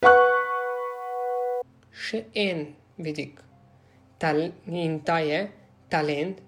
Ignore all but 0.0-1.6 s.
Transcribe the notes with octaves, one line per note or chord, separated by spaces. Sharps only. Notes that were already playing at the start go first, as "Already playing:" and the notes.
B4 F#5 C#6 F#6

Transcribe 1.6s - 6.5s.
še en vidik. Tal in ta je, talent